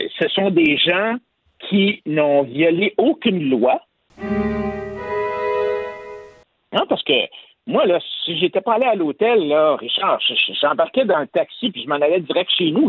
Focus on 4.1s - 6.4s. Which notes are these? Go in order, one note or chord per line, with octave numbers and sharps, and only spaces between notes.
D2 A2 G#3 G4
G#4 B4 D#5 E5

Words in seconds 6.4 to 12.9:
Hein, parce que moi, là, si j'étais pas allé à l'hôtel, là, Richard, j'embarquais dans le taxi puis je m'en allais direct chez nous.